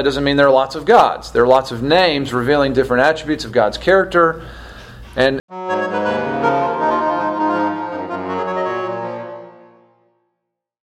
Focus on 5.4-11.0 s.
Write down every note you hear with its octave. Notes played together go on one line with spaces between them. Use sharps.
F#3
G#2 C#5
C#5
G#2
B4
D#2 B4
C#3
F3 A#4
D#2 F4
F3 D#4
F4
F3 D#4
F4
G#2 D#4
F4
G#2 D#4
F4
F3 D#4
F3
F#2 D#4
F#2 F4
F#3 F#4
G#4
F#3 C#5
D#5
A#2 C#5
A#2
F3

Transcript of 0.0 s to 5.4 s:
That doesn't mean there are lots of gods. There are lots of names revealing different attributes of God's character and,